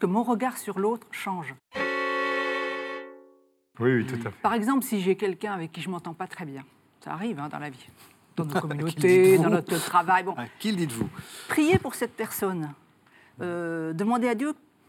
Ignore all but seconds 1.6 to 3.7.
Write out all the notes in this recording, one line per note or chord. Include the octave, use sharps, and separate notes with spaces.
C#4 F#4 A4 C5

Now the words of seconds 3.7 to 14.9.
Oui, oui, tout à fait. Par exemple, si j'ai quelqu'un avec qui je m'entends pas très bien, ça arrive hein, dans la vie, dans nos communautés, dans notre travail. Bon. qui le dites-vous Priez pour cette personne. Euh, demandez à Dieu